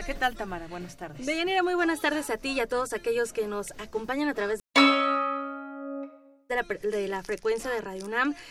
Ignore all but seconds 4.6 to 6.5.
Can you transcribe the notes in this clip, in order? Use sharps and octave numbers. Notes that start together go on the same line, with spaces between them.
C#4 D#5 E6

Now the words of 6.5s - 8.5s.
de la, frecuencia de Radio UNAM.